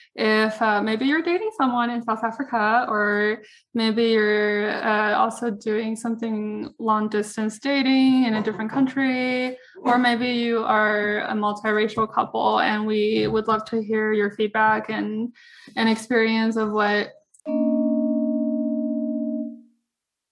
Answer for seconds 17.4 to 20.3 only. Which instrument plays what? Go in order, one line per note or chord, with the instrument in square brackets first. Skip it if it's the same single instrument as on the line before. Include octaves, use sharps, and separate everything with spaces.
[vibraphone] A#3 C#4 D4 D#5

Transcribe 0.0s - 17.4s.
if uh, maybe you're dating someone in South Africa, or maybe you're uh, also doing something long distance dating in a different country, or maybe you are a multiracial couple, and we would love to hear your feedback and and experience of what